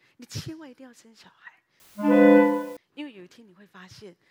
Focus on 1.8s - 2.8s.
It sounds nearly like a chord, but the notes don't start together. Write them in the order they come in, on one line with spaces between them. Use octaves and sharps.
G#3 D4 B4 F3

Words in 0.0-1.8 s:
你千万一定要生小孩。”